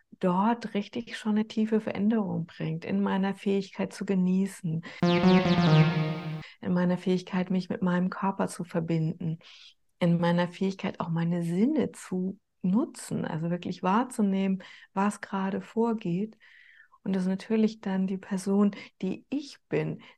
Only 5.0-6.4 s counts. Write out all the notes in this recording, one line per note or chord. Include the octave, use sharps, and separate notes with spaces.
F3
F#3
F3
F3
D#3